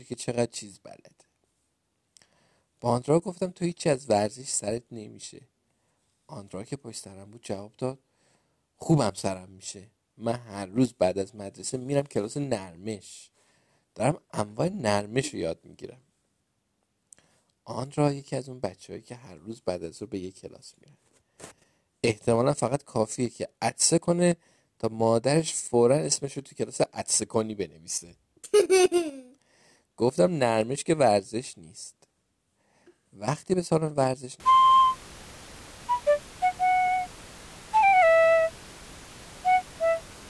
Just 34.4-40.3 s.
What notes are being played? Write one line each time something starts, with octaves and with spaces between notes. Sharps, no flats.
C6
B5
D5
F#5
F#5
A5
G5
F#5
E5
F#5
E5